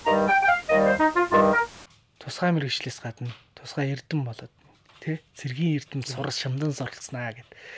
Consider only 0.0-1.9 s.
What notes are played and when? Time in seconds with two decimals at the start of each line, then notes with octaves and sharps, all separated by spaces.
0.06 G2 D#3 G3 A#5
0.27 G5
0.42 G5
0.47 F5
0.68 D#2 D#3 G3 D#5
0.85 C5
1.00 D#4
1.15 F4
1.31 G2 D#3 G3 F4
1.52 A#4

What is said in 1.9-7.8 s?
тусгай мэрэгчлээс гадна тусгай эрдэм болоод тий цэргийн эрдэмт сурал шамдан суралцнаа гэд